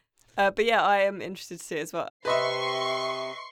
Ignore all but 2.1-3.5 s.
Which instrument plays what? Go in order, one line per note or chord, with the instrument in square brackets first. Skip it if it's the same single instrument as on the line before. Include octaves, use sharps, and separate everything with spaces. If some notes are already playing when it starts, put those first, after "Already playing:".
[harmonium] C3 [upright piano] B4 D#5 E5 [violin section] C6 C#6 C7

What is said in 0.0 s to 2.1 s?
Uh, but yeah, I am interested to see it as well.